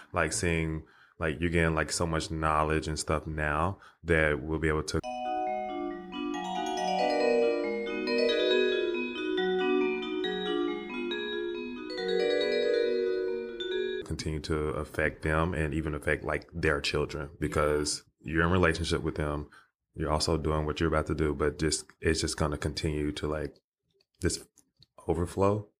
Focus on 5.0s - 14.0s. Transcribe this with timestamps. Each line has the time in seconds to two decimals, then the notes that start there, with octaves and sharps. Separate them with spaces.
5.04 B3 D#5 F#5
5.25 D#4 F#4
5.47 G#3
5.69 D4 F4
5.91 F#3
6.12 B3 D4 F4
6.34 F#3 F5 G#5
6.44 F#5 A#5
6.55 A#3 D#4 F#4 F5 G#5
6.66 F5 G#5
6.77 F#3 D#5 F#5
6.88 D5 F5
6.99 B3 D4 F#4 B4 D#5
7.10 A#4 D5
7.20 B3 A#4 D5
7.42 D4 F4
7.64 G#3
7.86 B3 D#4 F#4
8.07 B3 A#4 D5
8.18 B4 D#5
8.29 D#4 F#4 G#4
8.40 F#4
8.51 B3 G#4
8.72 F4
8.95 B3
9.15 D#4 F#4
9.37 F#3 F#4
9.59 B3 D4 F#4
9.81 A#3
10.02 D#4 F#4
10.24 F#3 G#4
10.46 D4 F4
10.68 G#3
10.90 B3 F4
11.11 A#3 G#4
11.33 F4
11.55 B3
11.76 D#4 F#4
11.90 B4
11.98 F#3 F#4 A#4
12.08 G#4 B4
12.19 D4 A#4 D5
12.24 F#4
12.30 G#4 B4
12.41 B3 G#4 B4
12.52 A#4 D5
12.63 D#4 F#4 G#4 B4
12.74 F#4 A#4
12.84 B3
13.06 D#4 F#4
13.28 A#3
13.49 F4
13.60 F#4
13.71 A#3 G#4